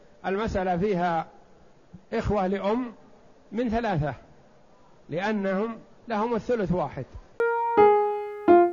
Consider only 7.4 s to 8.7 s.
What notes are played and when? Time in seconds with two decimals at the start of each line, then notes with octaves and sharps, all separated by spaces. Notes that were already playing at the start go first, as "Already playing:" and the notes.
Already playing: A#4
7.77 G#4
8.48 F4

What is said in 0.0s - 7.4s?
المسألة فيها إخوة لأم من ثلاثة لأنهم لهم الثلث واحد.